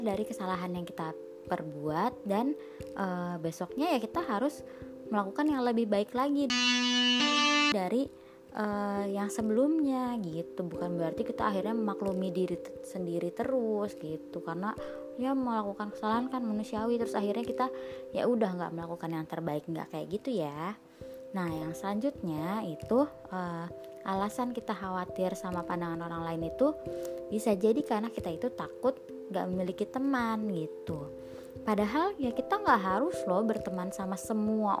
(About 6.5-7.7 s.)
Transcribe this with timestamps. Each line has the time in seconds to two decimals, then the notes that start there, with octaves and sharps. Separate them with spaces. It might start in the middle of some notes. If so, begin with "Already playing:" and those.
Already playing: B3
7.20 D4